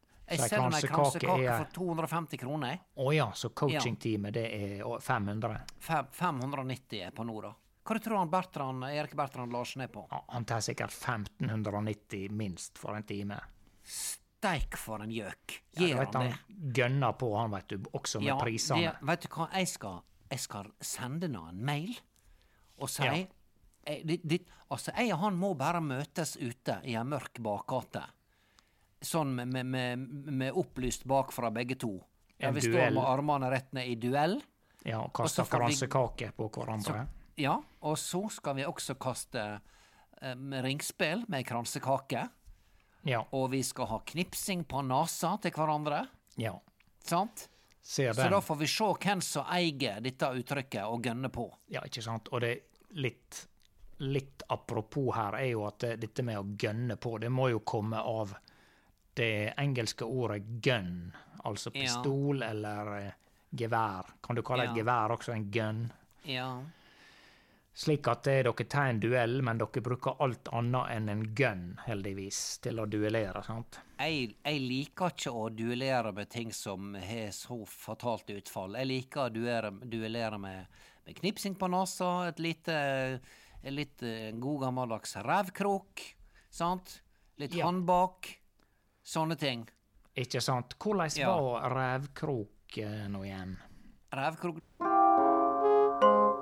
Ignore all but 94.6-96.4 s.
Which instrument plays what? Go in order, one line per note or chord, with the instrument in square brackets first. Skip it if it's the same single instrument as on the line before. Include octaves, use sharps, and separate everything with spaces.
[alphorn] E4 [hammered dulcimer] F4 G4
[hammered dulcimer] C#3
[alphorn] G#4
[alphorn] G#3 [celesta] C5 C6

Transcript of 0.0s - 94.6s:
Jeg selger meg kransekake er- for 250 kroner. Å ja, så coachingteamet det er 500. Fem- 590 er på nå, da. Hva tror han Bertrand, Erik Bertrand Larsen er på? Ja, Han tar sikkert 1590 minst for en time. Steik for en gjøk. Ja, Gjør vet, han han gønner på, han vet du, også med prisene. Ja, vet du hva, jeg skal, jeg skal sende nå en mail og si Ja. jeg, det, det, Altså, jeg og han må bare møtes ute i ei mørk bakgate. Sånn med, med, med, med opplyst bakfra begge to. Der En vi duell. står med armene rett ned i duell. Ja, og kaster kransekake på hverandre. Ja, og så skal vi også kaste um, ringspill med kransekake. Ja, Og vi skal ha knipsing på nesa til hverandre. ja. Sant? Så da får vi se hvem som eier dette uttrykket, og gønne på. Ja, ikke sant. Og det er litt, litt apropos her, er jo at det, dette med å gønne på, det må jo komme av det engelske ordet gun. Altså Ja. pistol eller eh, gevær. Kan du kalle et gevær også en gun? Ja. Slik at det, dere tar en duell, men dere bruker alt annet enn en gun, heldigvis, til å duellere, sant? Jeg, jeg liker ikke å duellere med ting som har så fatalt utfall. Jeg liker å duellere, duellere med, med knipsing på nesa, et lite, et litt en god gammeldags revkrok, sant? Litt Ja. håndbak. Sånne ting. Ikke sant? Hvordan Ja. var revkrok eh, nå igjen? Revkrok,